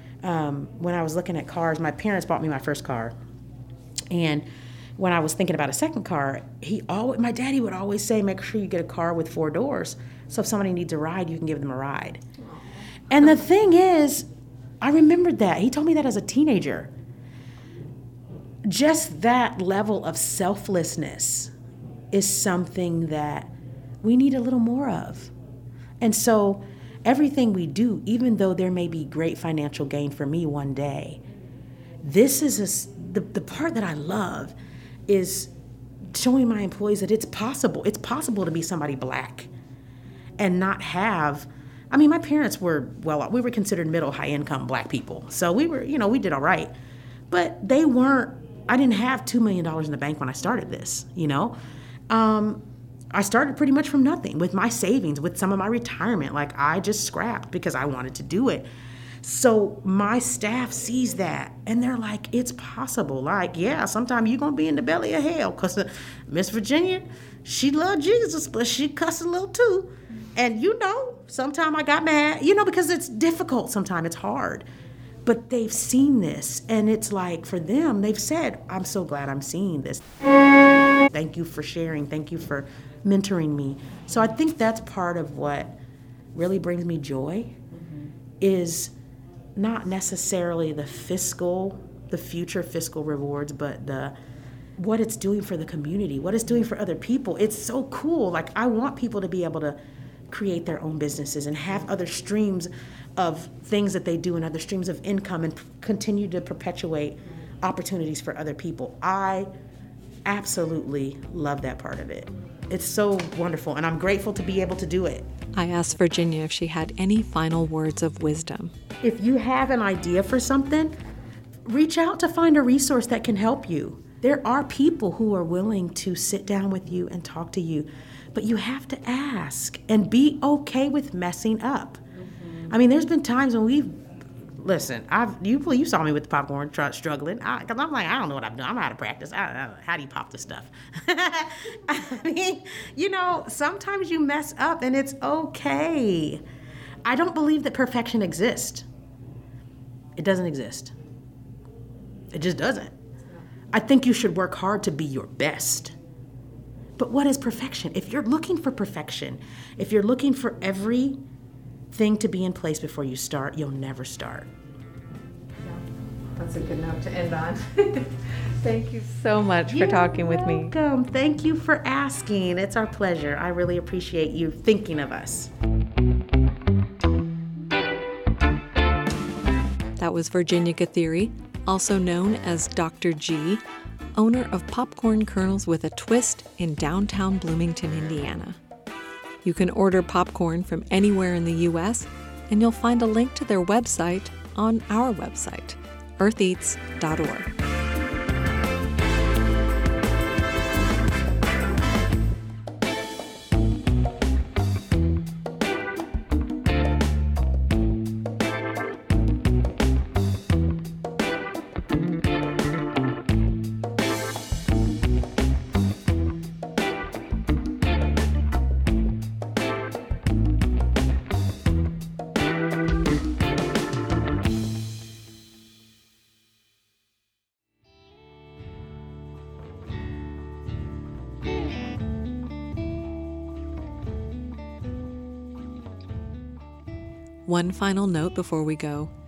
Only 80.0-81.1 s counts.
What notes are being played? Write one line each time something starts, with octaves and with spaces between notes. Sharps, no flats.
C#4 C#5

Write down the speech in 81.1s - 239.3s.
Thank you for sharing. Thank you for mentoring me. So I think that's part of what really brings me joy mm-hmm. is not necessarily the fiscal, the future fiscal rewards, but the what it's doing for the community, what it's doing for other people. It's so cool. Like I want people to be able to create their own businesses and have other streams of things that they do and other streams of income and p- continue to perpetuate opportunities for other people. I absolutely love that part of it. It's so wonderful, and I'm grateful to be able to do it. I asked Virginia if she had any final words of wisdom. If you have an idea for something, reach out to find a resource that can help you. There are people who are willing to sit down with you and talk to you, but you have to ask and be okay with messing up. Mm-hmm. I mean, there's been times when we've listen, I've you you saw me with the popcorn tr- struggling because I'm like I don't know what I'm doing. I'm out of practice. I, I, how do you pop this stuff? I mean, you know, sometimes you mess up and it's okay. I don't believe that perfection exists. It doesn't exist. It just doesn't. I think you should work hard to be your best. But what is perfection? If you're looking for perfection, if you're looking for every thing to be in place before you start, you'll never start. That's a good note to end on. Thank you so much You're for talking with me. Welcome. Thank you for asking. It's our pleasure. I really appreciate you thinking of us. That was Virginia Gathiri, also known as Dr. G, owner of Popkorn Kernels with a Twist in downtown Bloomington, Indiana. You can order popcorn from anywhere in the U.S., and you'll find a link to their website on our website, eartheats.org. One final note before we go